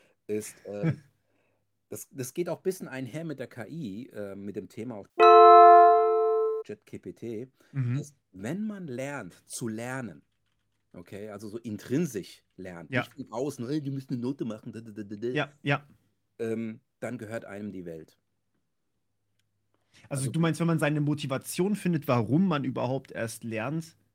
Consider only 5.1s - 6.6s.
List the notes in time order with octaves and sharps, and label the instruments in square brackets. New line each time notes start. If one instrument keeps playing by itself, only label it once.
[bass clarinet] F4 [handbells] A4 E6